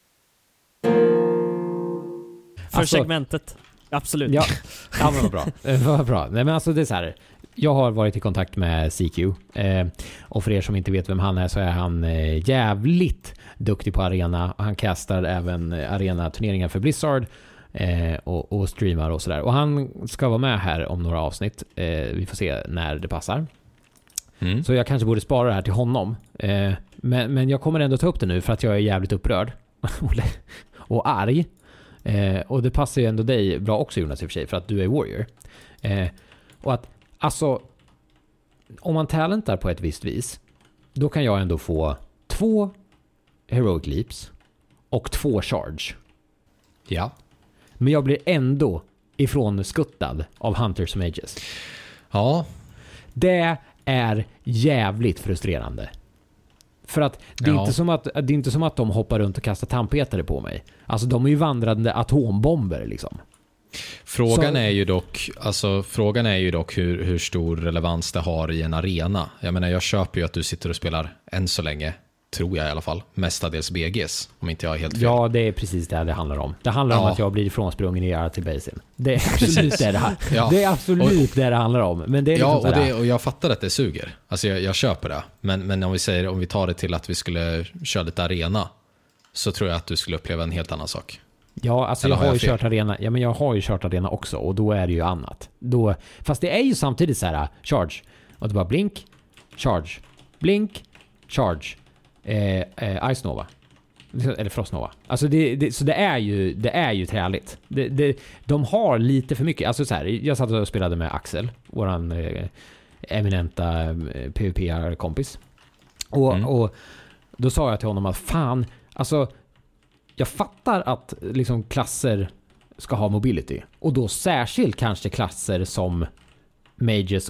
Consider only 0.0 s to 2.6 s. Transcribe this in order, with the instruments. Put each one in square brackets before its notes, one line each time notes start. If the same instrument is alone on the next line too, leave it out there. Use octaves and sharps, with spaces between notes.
[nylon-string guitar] D#3 F3 A#3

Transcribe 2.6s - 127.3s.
För alltså- segmentet. Absolut. Ja, ja men vad bra. Vad bra. Nej men alltså det är så här. Jag har varit i kontakt med CQ. Eh, och för er som inte vet vem han är så är han eh, jävligt duktig på arena. Han castar även eh, arena-turneringar för Blizzard. Eh, och, och streamar och sådär. Och han ska vara med här om några avsnitt. Vi får se när det passar. Mm. Så jag kanske borde spara det här till honom. Men, men jag kommer ändå ta upp det nu för att jag är jävligt upprörd. och arg. Och det passar ju ändå dig bra också Jonas i och för sig, för att du är warrior. Och att, alltså, om man talentar på ett visst vis, då kan jag ändå få två heroic leaps och två charge. Ja. Men jag blir ändå ifrån skuttad av Hunters Mages. Ja, Det är jävligt frustrerande. För att det är, Ja. inte som att, det är inte som att de hoppar runt och kastar tandpetare på mig. Alltså de är ju vandrande atombomber liksom. Frågan Så- är ju dock, alltså, frågan är ju dock hur, hur stor relevans det har i en arena. Jag menar, jag köper ju att du sitter och spelar, än så länge, tror jag i alla fall, mestadels BGs, om inte jag är helt fel. Ja, det är precis det det handlar om. Det handlar om Ja. att jag blir ifrånsprungen i basen. Det är absolut det det, här. Ja. det är absolut det det handlar om. Men det är Ja, liksom och, det, och jag fattar att det suger. Alltså jag, jag köper det. Men, men om vi säger, om vi tar det till att vi skulle köra lite arena, så tror jag att du skulle uppleva en helt annan sak. Ja, alltså Eller jag har ju jag fel? kört arena. Ja, men jag har ju kört arena också och då är det ju annat. Då, fast det är ju samtidigt så här charge. Och det bara blink, charge. Blink, charge. Eh, eh, Ice Nova. Eller Frostnova. Alltså det, det, så det är ju, det är ju träligt. Det, det, de har lite för mycket. Alltså så här, jag satt och spelade med Axel, våran eh, eminenta eh, PVP-kompis. Och, Mm. och då sa jag till honom att fan, alltså jag fattar att liksom klasser ska ha mobility. Och då särskilt kanske klasser som Mages